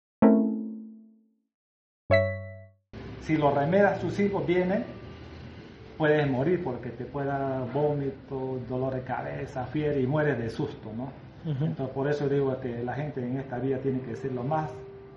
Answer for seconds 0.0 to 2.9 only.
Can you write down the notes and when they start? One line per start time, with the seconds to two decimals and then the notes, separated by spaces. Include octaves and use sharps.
0.22 A3 C4 C#4 E4 A#4
2.10 G2 C#5 E5 B6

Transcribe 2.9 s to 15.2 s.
si lo remeras, su silbo viene, puedes morir porque te puede dar vómito, dolor de cabeza, fiebre y mueres de susto, ¿no? Entonces, por eso digo que la gente en esta vida tiene que ser lo más